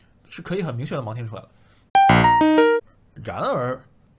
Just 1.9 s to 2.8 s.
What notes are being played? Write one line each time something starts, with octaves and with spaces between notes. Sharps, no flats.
G5
A#1
A#5
D#4
A#4